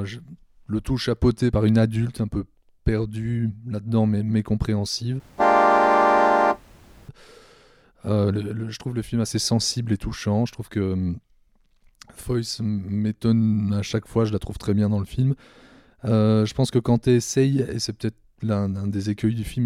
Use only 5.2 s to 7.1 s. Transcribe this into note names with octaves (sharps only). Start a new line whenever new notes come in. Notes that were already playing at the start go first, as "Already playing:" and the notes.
G#3 A#3 D4 F4 G4